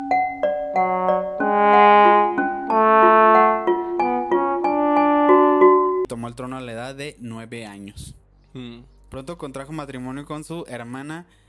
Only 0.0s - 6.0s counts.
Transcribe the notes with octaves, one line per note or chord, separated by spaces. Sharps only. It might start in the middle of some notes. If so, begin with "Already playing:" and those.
Already playing: C#4
F#5
D5
F#3 F#5
D5
G#3 C#4
F#5
F4
C#4
A3 A5
F4
F#5
F4
B3 G#5
C#4 F4
D4 G#5
G#5
F#4
F#4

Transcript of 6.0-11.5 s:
tomó el trono a la edad de 9 años. Mm. Pronto contrajo matrimonio con su hermana